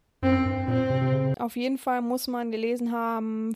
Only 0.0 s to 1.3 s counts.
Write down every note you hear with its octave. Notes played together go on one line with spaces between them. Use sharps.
F#2 C4
G2
A#2 C4
C3
C3
C#3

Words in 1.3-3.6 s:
auf jeden Fall muss man gelesen haben